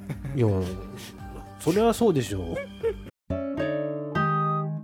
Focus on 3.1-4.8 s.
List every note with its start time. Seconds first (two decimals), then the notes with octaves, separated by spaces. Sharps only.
3.30 C#4 D5 E5
3.57 D3 D#4 C#5 D5
4.15 D#3 G#3 G4 D#6